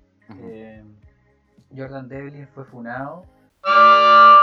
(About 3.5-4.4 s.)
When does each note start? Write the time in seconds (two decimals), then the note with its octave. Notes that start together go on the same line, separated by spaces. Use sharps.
3.66 D5 D6 F6